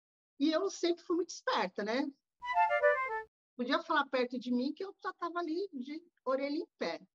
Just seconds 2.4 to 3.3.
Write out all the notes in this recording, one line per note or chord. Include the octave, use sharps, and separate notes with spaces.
B5
F5 A5
D5 F5
B4 D5
C5
A4